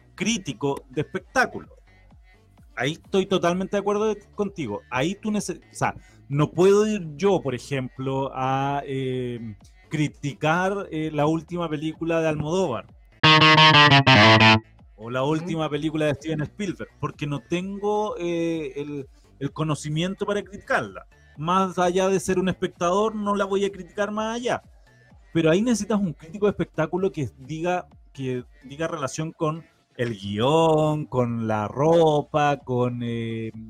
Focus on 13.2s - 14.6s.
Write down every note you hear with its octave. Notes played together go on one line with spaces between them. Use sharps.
D#3
D#3
D#3
D3
C#3
C3
G#2
A2
A2